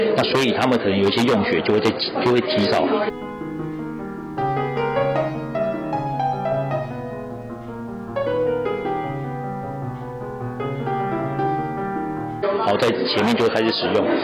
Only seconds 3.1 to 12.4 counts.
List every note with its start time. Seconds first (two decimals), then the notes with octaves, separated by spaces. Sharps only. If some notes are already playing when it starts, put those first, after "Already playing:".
Already playing: D#3 B3 G#4
3.21 G#3
3.41 D#3
3.59 D#3
3.79 A#3
3.99 G3
4.18 D#3
4.37 C#3 G4
4.56 B3 G#4
4.76 G#3 A#4
4.96 C#3 C#5
5.15 D#3 D#5
5.35 A#3
5.54 G3 E5
5.74 D#3
5.93 C#3 G#5
6.13 B3
6.19 G5
6.32 G3
6.45 E5
6.51 C#3
6.70 A#2 D#5
6.90 B3
7.11 G#3
7.30 A#2
7.50 A#2
7.68 A#3
7.88 G3
8.08 A#2
8.16 C#5
8.26 D#3 B4
8.46 B3 A#4
8.65 G3 G#4
8.85 D#3 G4
9.04 C#3
9.24 B3
9.43 G3
9.63 C#3
9.82 B2
10.01 B3
10.21 G#3
10.40 B2
10.60 C#3 G#4
10.80 A#3
10.86 G4
11.00 G3
11.12 E4
11.19 C#3
11.38 D#3 G4
11.58 A#3
11.77 G3
11.96 D#3
12.16 A#2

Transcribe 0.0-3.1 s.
那所以他们可能有一些用血就会在就会提早，